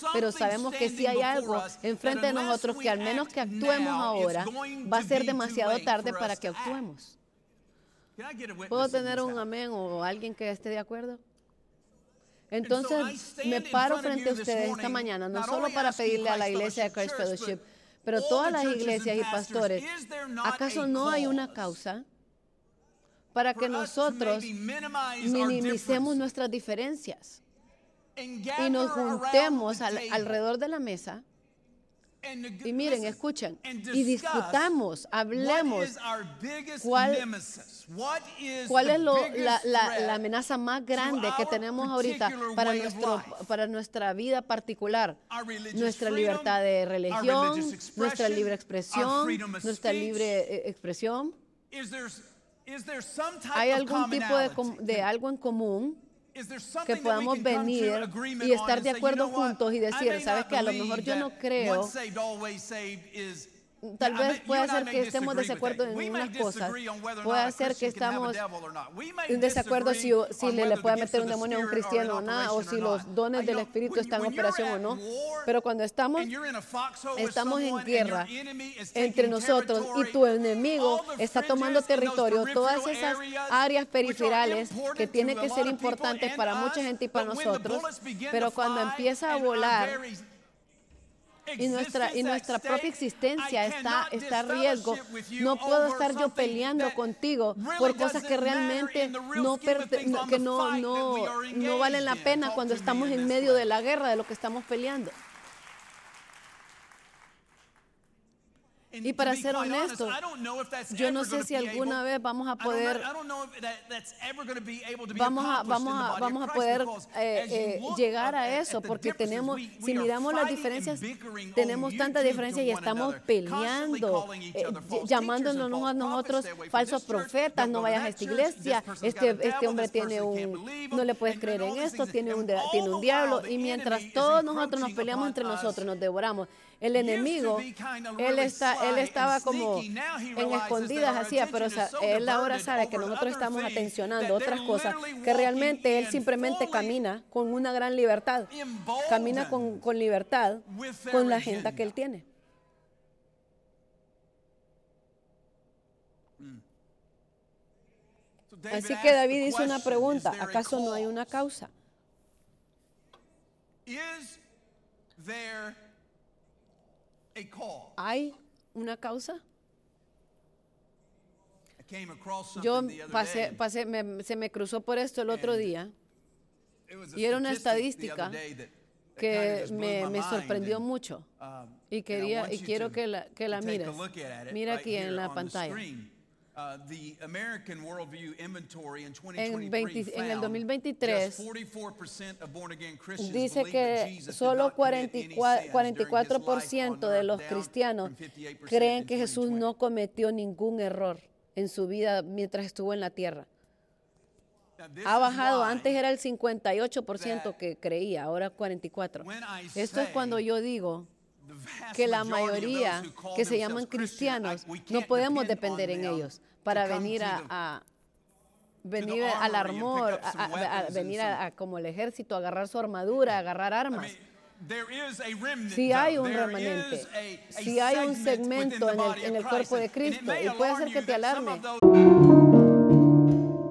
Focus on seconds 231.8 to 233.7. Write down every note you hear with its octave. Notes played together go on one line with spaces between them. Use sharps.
F#3 E4
F4
D3
D#4
A#3 D4
D3 E4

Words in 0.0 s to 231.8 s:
pero sabemos que si hay algo enfrente de nosotros que al menos que actuemos ahora, va a ser demasiado tarde para que actuemos. ¿Puedo tener un amén o alguien que esté de acuerdo? Entonces me paro frente a ustedes esta mañana, no solo para pedirle a la iglesia de Christ Fellowship, pero todas las iglesias y pastores, ¿acaso no hay una causa para que nosotros minimicemos nuestras diferencias y nos juntemos alrededor de la mesa? Y miren, escuchen, y discutamos, hablemos cuál, cuál es la, amenaza más grande que tenemos ahorita para, nuestro, para nuestra vida particular, nuestra libertad de religión, nuestra libre expresión, nuestra libre eh, expresión. ¿Hay algún tipo de, de algo en común? Que podamos venir y estar de acuerdo juntos y decir, sabes que a lo mejor yo no creo Tal vez puede ser que estemos de desacuerdo en unas cosas. Puede ser que estamos en desacuerdo si, si le, le, puede meter un demonio a un cristiano o nada, o si los dones del Espíritu están en operación o no. Pero cuando estamos, estamos en guerra entre nosotros y tu enemigo está tomando territorio, todas esas áreas periferales que tienen que ser importantes para mucha gente y para nosotros, pero cuando empieza a volar, y nuestra, y nuestra propia existencia está, está a riesgo. No puedo estar yo peleando contigo por cosas que realmente no, que no, no, no valen la pena cuando estamos en medio de la guerra, de lo que estamos peleando. Y para ser honesto, yo no sé si alguna vez vamos a poder vamos a, vamos a, vamos a poder eh, eh, llegar a eso porque tenemos, si miramos las diferencias, tenemos tantas diferencias y estamos peleando, eh, llamándonos a nosotros falsos profetas, no vayas a esta iglesia, este, este hombre tiene un, no le puedes creer en esto, tiene un, tiene un diablo. y mientras todos nosotros nos peleamos entre nosotros, nos devoramos, el enemigo, él, está, él estaba como en escondidas, hacía, pero él ahora sabe que nosotros estamos atencionando otras cosas, que realmente él simplemente camina con una gran libertad, camina con, con libertad con la agenda que él tiene. Así que David hizo una pregunta, ¿acaso no hay una causa? ¿Hay una causa? Yo pasé, pasé se me cruzó por esto el otro día y era una estadística que me, me sorprendió mucho um, y quería y quiero que la, que la mires. Mira aquí en la pantalla. Uh, en, 20, en, el 2023 dice que solo 44%, 44 de los cristianos creen que Jesús no cometió ningún error en su vida mientras estuvo en la tierra. Ha bajado, antes era el 58% que creía, ahora 44%. Esto es cuando yo digo que la mayoría que se llaman cristianos no podemos depender en ellos para venir a, venir al armor, a, venir a, como el ejército, a agarrar su armadura, agarrar armas. Si hay un remanente, si hay un segmento en el, cuerpo de Cristo, y puede ser que te alarme,